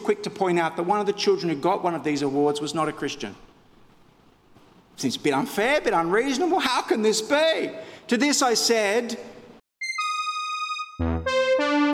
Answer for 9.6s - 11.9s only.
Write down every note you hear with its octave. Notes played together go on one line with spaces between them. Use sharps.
C7
D#6
E2
C5
D4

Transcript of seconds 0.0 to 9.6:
quick to point out that one of the children who got one of these awards was not a Christian. Seems a bit unfair, a bit unreasonable. How can this be? To this I said,